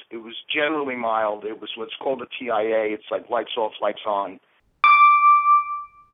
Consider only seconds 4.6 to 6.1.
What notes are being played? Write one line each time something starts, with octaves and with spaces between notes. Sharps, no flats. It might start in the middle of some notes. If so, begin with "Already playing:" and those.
D6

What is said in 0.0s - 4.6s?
it was generally mild. It was what's called a TIA. It's like lights off, lights on